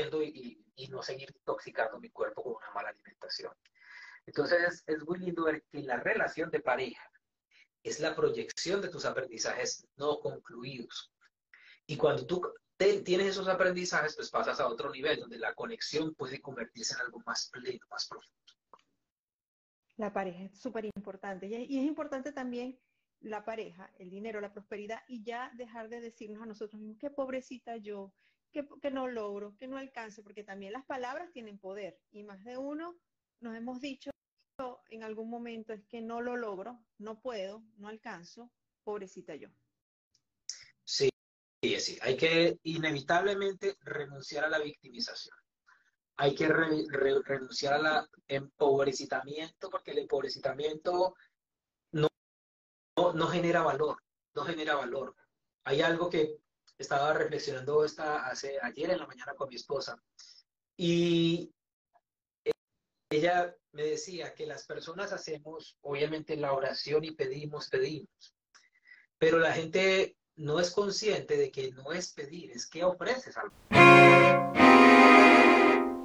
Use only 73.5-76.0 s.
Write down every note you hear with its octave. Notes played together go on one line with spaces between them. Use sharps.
C#3 G3 F4 C5 C#5
B3 C4 D#4 F4 G4 G#4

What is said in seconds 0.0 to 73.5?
y, no seguir intoxicando mi cuerpo con una mala alimentación. Entonces es muy lindo ver que la relación de pareja es la proyección de tus aprendizajes no concluidos. Y cuando tú tienes esos aprendizajes, pues pasas a otro nivel donde la conexión puede convertirse en algo más pleno, más profundo. La pareja es súper importante. Y es importante también la pareja, el dinero, la prosperidad y ya dejar de decirnos a nosotros mismos, qué pobrecita yo, que, no logro, que no alcance, porque también las palabras tienen poder y más de uno nos hemos dicho en algún momento es que no lo logro, no puedo, no alcanzo, pobrecita yo. Sí, sí, hay que inevitablemente renunciar a la victimización. Hay que renunciar al empobrecitamiento, porque el empobrecitamiento no, genera valor, no genera valor. Hay algo que estaba reflexionando esta, hace, ayer en la mañana con mi esposa y ella me decía que las personas hacemos, obviamente, la oración y pedimos, pedimos, pero la gente no es consciente de que no es pedir, es qué ofreces al